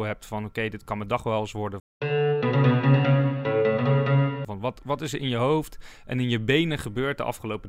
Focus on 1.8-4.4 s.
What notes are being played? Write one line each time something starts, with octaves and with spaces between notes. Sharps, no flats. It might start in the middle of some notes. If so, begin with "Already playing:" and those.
D3
B2
C#3
B2
C#3
D3
C#3
A2
A2
B2
C#3
C#3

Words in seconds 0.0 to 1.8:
hebt van... oké, dit kan mijn dag wel eens worden.